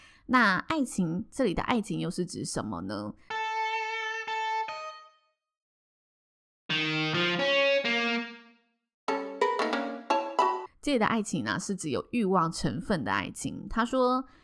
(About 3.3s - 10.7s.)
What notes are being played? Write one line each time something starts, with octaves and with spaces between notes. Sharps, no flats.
A4
A4
D#5
D#3
F3
C#4
A#3
G3 C#4 A4
G#4 A#4 B4
A3 A#3 D#4
A#3 C#4 D4
E4 C#5 A5
F#4 A5 B5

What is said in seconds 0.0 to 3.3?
那爱情这里的爱情又是指什么呢？